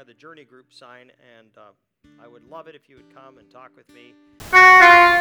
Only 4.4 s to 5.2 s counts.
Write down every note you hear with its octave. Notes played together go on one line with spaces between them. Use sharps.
F#4
F4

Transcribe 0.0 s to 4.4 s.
the Journey Group sign, and uh, I would love it if you would come and talk with me,